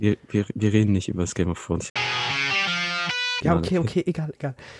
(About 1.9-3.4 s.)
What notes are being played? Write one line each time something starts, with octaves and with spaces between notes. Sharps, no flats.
B2 G#4
C#3
G3 G4
F3
B4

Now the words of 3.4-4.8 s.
Ja, okay, okay, egal, egal.